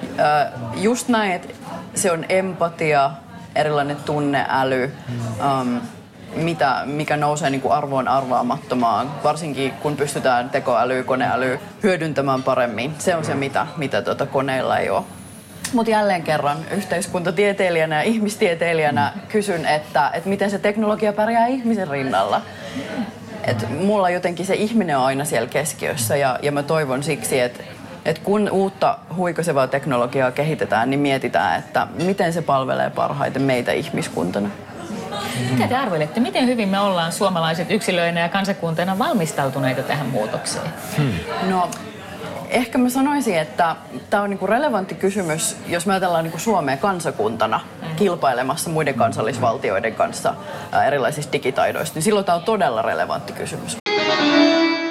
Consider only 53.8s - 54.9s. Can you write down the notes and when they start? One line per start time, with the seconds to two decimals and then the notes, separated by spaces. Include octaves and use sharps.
53.87 G#4
53.98 D#4
54.09 F#4
54.20 D4
54.30 E4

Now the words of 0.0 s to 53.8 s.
Just näin, että se on empatia, erilainen tunneäly, um, mitä, mikä nousee niin kuin arvoon arvaamattomaan, varsinkin kun pystytään tekoäly, koneäly hyödyntämään paremmin. Se on se, mitä, mitä tuota koneilla ei ole. Mutta jälleen kerran yhteiskuntatieteilijänä ja ihmistieteilijänä kysyn, että, että miten se teknologia pärjää ihmisen rinnalla. Et mulla jotenkin se ihminen on aina siellä keskiössä ja, ja mä toivon siksi, että et kun uutta huikosevaa teknologiaa kehitetään, niin mietitään, että miten se palvelee parhaiten meitä ihmiskuntana. Mitä te arvelette, miten hyvin me ollaan suomalaiset yksilöinä ja kansakuntana valmistautuneita tähän muutokseen? Hmm. No, ehkä mä sanoisin, että tämä on niinku relevantti kysymys, jos me ajatellaan niinku Suomea kansakuntana kilpailemassa muiden kansallisvaltioiden kanssa erilaisista digitaidoista, niin silloin tämä on todella relevantti kysymys.